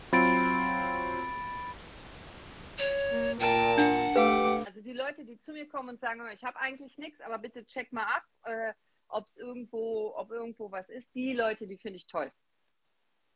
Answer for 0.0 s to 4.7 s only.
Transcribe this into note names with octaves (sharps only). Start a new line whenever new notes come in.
F#3 C4 F4 B5 A6 D7
C#5
A#3
A#2 A#4 G5 A5
D4 F#5
A3 G4 B4 F5 D6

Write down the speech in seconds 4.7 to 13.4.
Also die Leute, die zu mir kommen und sagen, ich habe eigentlich nichts, aber bitte check mal ab, äh, ob es irgendwo, ob irgendwo was ist. Die Leute, die finde ich toll.